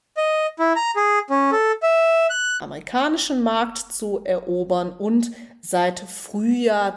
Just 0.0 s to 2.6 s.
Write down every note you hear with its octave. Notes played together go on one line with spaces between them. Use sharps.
D#5
E4
A#5
G#4
C#4
A4
E5
F#6